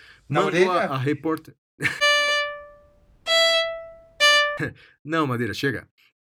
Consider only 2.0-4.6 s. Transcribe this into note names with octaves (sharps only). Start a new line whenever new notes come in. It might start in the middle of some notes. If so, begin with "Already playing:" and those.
Already playing: D5
E5
D5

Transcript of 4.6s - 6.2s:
não, Madeira, chega.